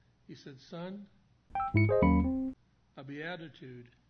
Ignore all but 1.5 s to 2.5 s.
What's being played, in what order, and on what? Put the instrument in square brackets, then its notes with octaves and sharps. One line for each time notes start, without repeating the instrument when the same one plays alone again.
[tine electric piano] G5 E6
G#2 E4 C#7
G#4 C5 D#5
D#2 F#3 A#3 C#4 B5 C#7
C4